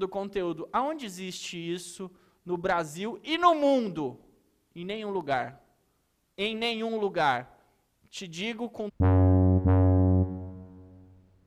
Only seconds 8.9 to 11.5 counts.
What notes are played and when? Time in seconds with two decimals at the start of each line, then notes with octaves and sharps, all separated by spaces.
9.00 F#2
9.65 F#2